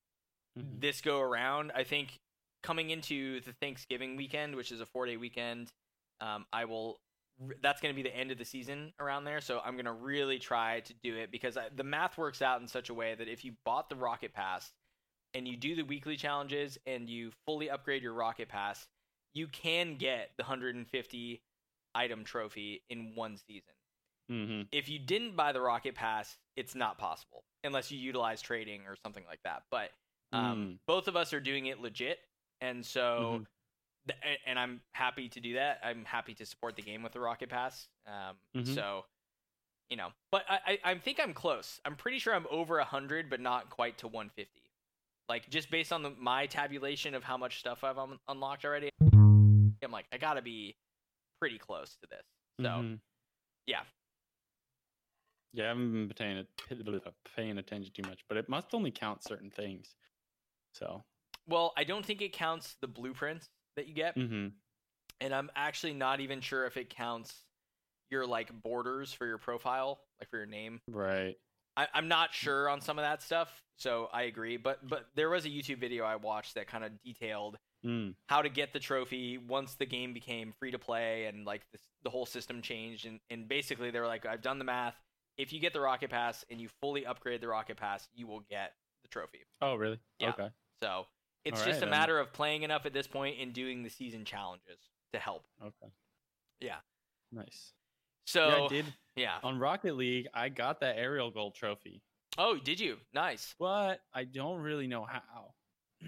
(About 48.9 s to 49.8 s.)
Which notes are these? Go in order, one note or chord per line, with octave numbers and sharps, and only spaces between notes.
D#3
A2
G#2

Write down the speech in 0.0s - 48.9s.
Mhm. this go around. I think coming into the Thanksgiving weekend, which is a four day weekend, um, I will. That's going to be the end of the season around there, so I'm going to really try to do it because I, the math works out in such a way that if you bought the Rocket Pass and you do the weekly challenges and you fully upgrade your Rocket Pass, you can get the 150 item trophy in one season Mhm. if you didn't buy the rocket pass it's not possible unless you utilize trading or something like that but um, Mm. both of us are doing it legit and so Mhm. th- and i'm happy to do that i'm happy to support the game with the rocket pass um, Mhm. so you know but I, I i think i'm close i'm pretty sure i'm over 100 but not quite to 150 like just based on the, my tabulation of how much stuff i've un- unlocked already